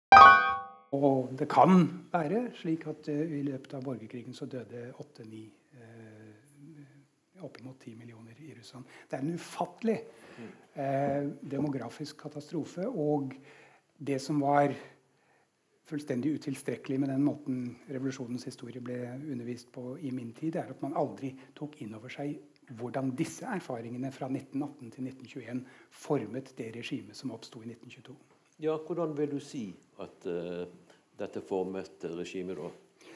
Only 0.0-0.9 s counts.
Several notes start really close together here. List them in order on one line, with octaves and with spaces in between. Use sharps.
G5 D#6 C#6 F#6